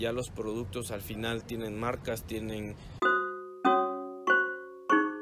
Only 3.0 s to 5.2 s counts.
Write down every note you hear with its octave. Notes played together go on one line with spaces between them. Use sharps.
F#4 C5 D#6
C#4 F#4 C#5 D#6
F#4 C5 C#6
D#4 G#4 C5 C#6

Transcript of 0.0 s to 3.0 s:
ya los productos al final tienen marcas, tienen